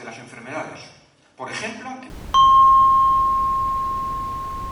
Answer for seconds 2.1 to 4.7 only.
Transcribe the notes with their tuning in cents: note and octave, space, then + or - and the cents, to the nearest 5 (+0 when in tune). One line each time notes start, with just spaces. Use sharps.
C6 +40